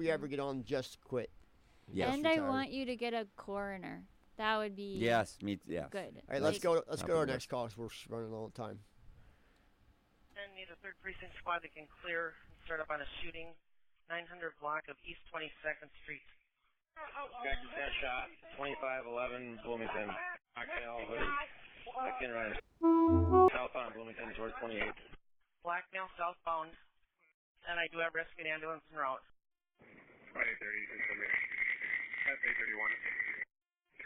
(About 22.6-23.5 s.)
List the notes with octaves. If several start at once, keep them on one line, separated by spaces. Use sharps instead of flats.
E4
F2
F#4